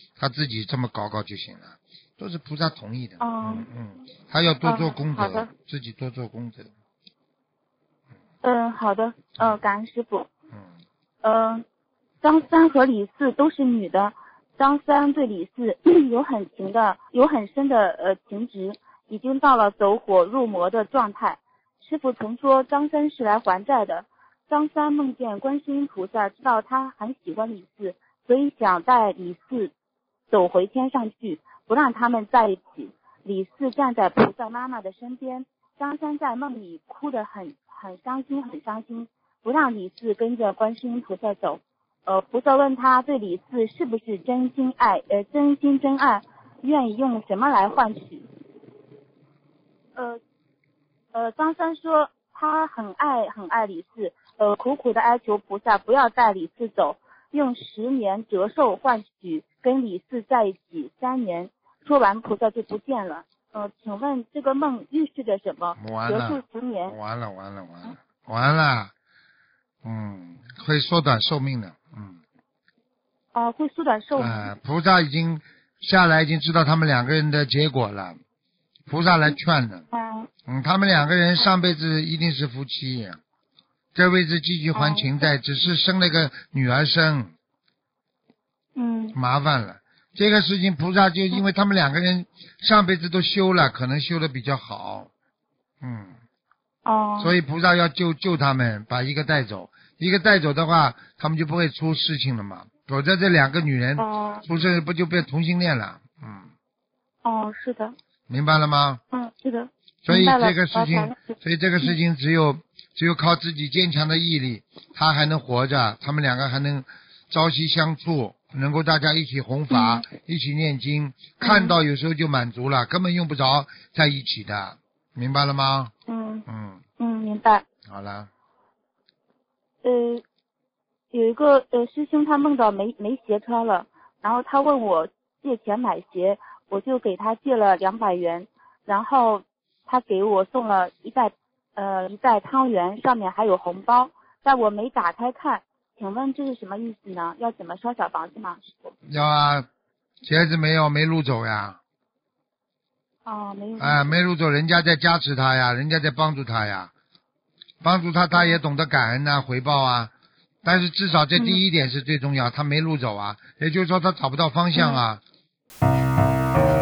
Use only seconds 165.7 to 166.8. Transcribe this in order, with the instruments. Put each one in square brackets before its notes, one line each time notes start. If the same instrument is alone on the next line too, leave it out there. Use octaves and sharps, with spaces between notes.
[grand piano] C2
C2
D#2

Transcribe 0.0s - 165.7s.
他自己这么搞搞就行了，都是菩萨同意的。哦嗯嗯，他要多做功德，自己多做功德。嗯，好的，呃，感恩师傅。嗯，嗯，张三和李四都是女的，张三对李四有很情的，有很深的呃情执，已经到了走火入魔的状态。师傅曾说张三是来还债的。张三梦见观世音菩萨，知道他很喜欢李四，所以想带李四走回天上去，不让他们在一起。李四站在菩萨妈妈的身边，张三在梦里哭得很很伤心，很伤心。不让李四跟着观世音菩萨走。呃，菩萨问他对李四是不是真心爱，呃，真心真爱，愿意用什么来换取？呃，呃，张三说他很爱很爱李四，呃，苦苦的哀求菩萨不要带李四走，用十年折寿换取跟李四在一起三年。说完，菩萨就不见了。呃，请问这个梦预示着什么？完了。完了，完了，完了，完了。嗯，会缩短寿命的。嗯，呃，会缩短寿命。啊，菩萨已经下来，已经知道他们两个人的结果了。菩萨来劝的。嗯嗯，他们两个人上辈子一定是夫妻，这辈子继续还情债，只是生了个女儿生，嗯麻烦了。这个事情菩萨就因为他们两个人上辈子都修了，可能修的比较好，嗯，哦。所以菩萨要救救他们，把一个带走，一个带走的话，他们就不会出事情了嘛。否则这两个女人哦出事不就变同性恋了？嗯，哦，是的，明白了吗？嗯，是的。所以这个事情所以这个事情只有只有靠自己坚强的毅力，他还能活着，他们两个还能朝夕相处，能够大家一起弘法，一起念经，看到有时候就满足了，根本用不着在一起的，明白了吗？嗯。嗯，嗯，明白。好了，呃，有一个呃师兄他梦到没没鞋穿了，然后他问我借钱买鞋，我就给他借了两百元，然后他给我送了一袋呃一袋汤圆，上面还有红包，但我没打开看，请问这是什么意思呢？要怎么烧小房子吗？要啊，鞋子没有没路走呀，哦，没有。哎，没路走，人家在加持他呀，人家在帮助他呀，帮助他，他也懂得感恩呐、回报啊。但是至少这第一点是最重要，他没路走啊，也就是说他找不到方向啊。